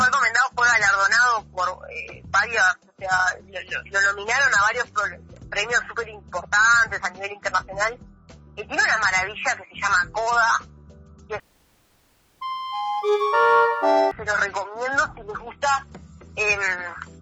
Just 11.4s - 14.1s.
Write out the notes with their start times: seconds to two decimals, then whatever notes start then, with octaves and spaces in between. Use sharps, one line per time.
12.42 C6
12.72 G#5
13.03 G#4 D6
13.20 C#6
13.33 A#4 D5 A#5
13.82 D4 G4 E5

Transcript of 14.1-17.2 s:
se lo recomiendo si les gusta, em,